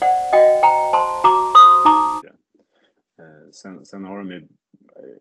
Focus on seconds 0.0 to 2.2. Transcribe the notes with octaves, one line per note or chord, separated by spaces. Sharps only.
C5 D5 F#5
F#4 D#5 G5
C5 G5 A#5
C5 A5 C6
F#4 A#5 D6
C5 C6 D#6
D#4 A#5 D6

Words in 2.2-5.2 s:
det. Eh, sen, sen har de ju, eh,